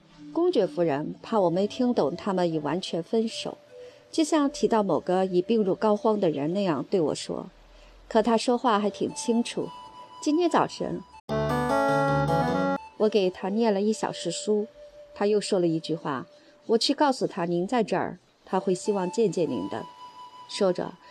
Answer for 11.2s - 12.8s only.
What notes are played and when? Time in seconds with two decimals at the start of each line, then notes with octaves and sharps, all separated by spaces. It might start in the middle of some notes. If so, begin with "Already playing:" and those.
11.29 D2 A3
11.49 B3 D4
11.69 A3 C#4
11.89 D3
12.08 D2
12.28 E3 C#4
12.40 B3
12.48 F#2
12.53 C#4